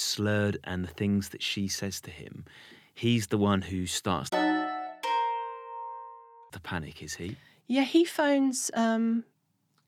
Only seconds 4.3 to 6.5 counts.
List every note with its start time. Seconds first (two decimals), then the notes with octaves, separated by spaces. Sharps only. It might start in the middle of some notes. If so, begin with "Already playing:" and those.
4.32 F#3 D#4 E5 F#5 A5
5.03 A#4 C5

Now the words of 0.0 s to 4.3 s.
slurred and the things that she says to him, he's the one who starts